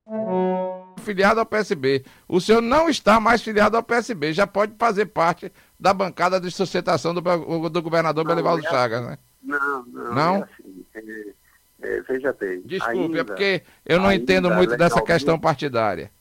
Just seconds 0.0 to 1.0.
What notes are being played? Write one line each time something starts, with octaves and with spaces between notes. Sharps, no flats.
A3
C3
F#3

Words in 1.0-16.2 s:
filiado ao PSB. O senhor não está mais filiado ao PSB, já pode fazer parte da bancada de sustentação do, do governador Belivaldo é Chagas, assim. né? Não, não. Não? É assim, é, é, veja bem. Desculpe, ainda, é porque eu não entendo muito dessa questão partidária.